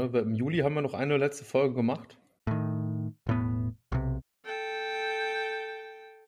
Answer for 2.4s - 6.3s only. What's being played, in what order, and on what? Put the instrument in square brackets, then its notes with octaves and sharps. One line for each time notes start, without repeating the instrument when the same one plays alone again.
[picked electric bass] A2 D#3
E1 A2 B3
B1 C3
[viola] A4 G5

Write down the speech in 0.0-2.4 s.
Im Juli haben wir noch eine letzte Folge gemacht.